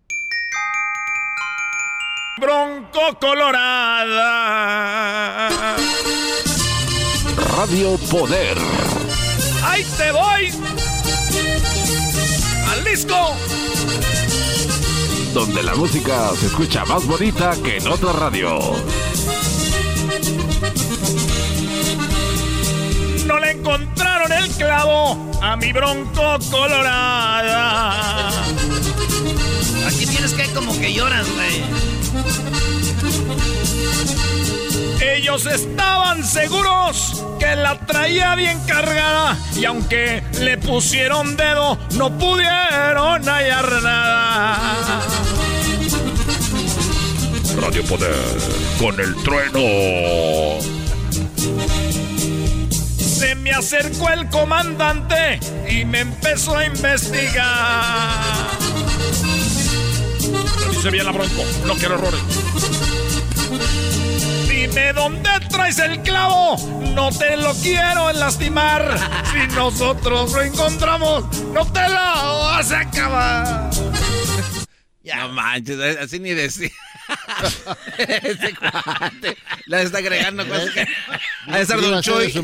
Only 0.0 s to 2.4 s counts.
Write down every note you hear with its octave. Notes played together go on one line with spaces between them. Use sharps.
D7
A#6
G#5 D#6 G6 C7
D7
D7
D7
D#7
C6 F6 D#7
D7
D7
D#7
F7
D#7